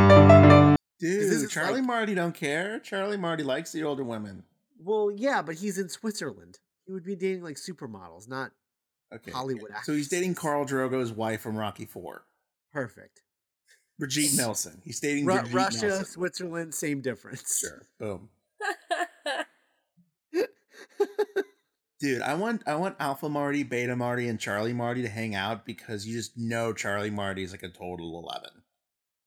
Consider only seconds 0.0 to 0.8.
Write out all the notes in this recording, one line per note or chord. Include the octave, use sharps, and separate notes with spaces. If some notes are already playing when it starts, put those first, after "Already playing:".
Already playing: G2
D5
D3
E5
D3
D5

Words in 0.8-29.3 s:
Dude, Charlie like- Marty don't care. Charlie Marty likes the older women. Well, yeah, but he's in Switzerland. He would be dating like supermodels, not Okay. Hollywood So he's dating. Carl Drogo's wife from Rocky Four. perfect. Brigitte Nielsen. He's dating Ru- Russia, Nelson. Switzerland, same difference. Sure. Boom. Dude, I want I want Alpha Marty, Beta Marty, and Charlie Marty to hang out because you just know Charlie Marty is like a total eleven.